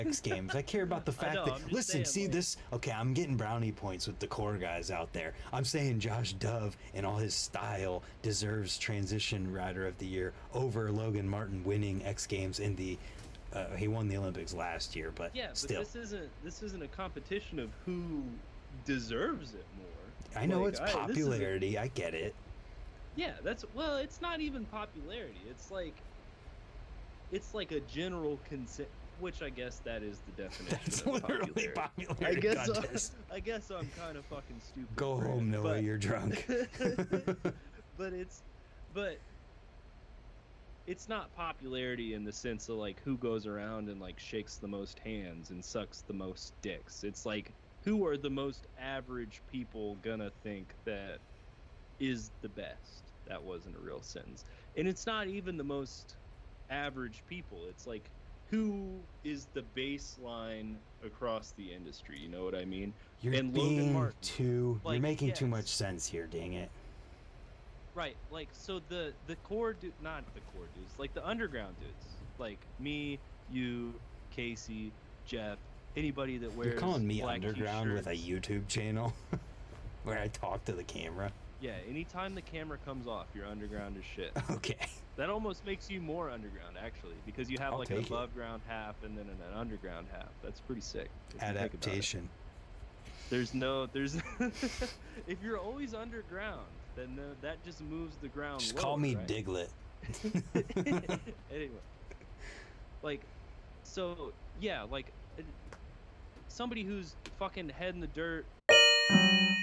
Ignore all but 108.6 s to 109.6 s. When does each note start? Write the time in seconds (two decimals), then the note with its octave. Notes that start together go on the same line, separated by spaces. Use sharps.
108.69 A#4 D5 A#6 D#7 F#7
109.10 F#3 G3